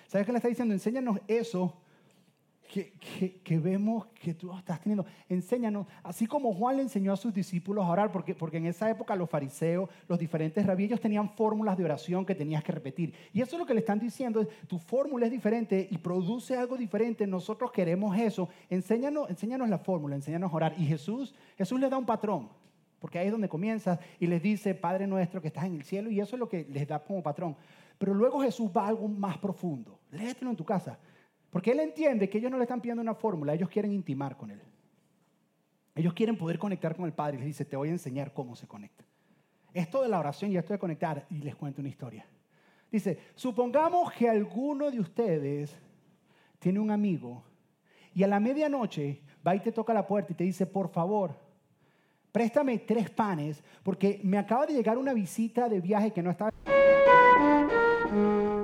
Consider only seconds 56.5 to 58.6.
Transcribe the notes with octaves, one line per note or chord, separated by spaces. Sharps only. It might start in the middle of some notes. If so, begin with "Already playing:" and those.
C#5
B4
D4
A#4
G#3